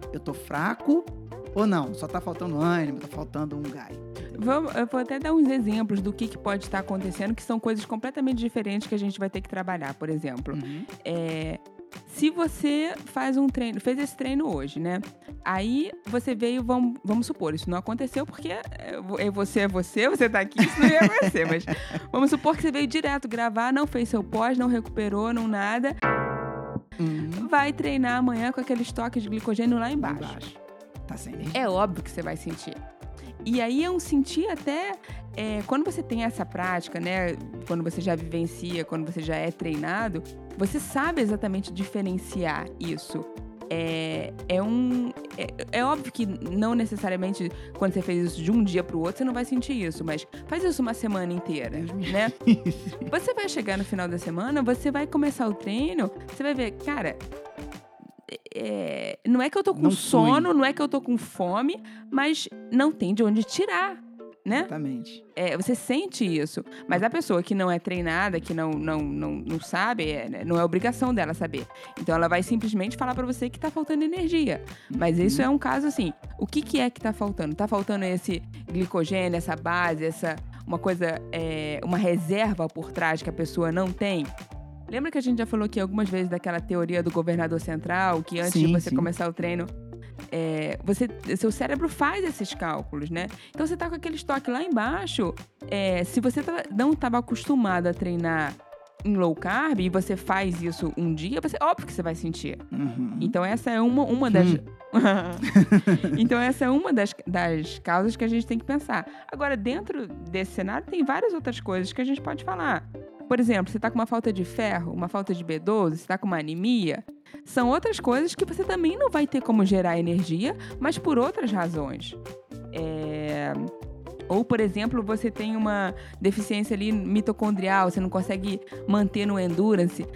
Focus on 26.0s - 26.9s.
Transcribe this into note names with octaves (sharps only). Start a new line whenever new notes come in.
C2 C#3 A3 A#3 E4 A4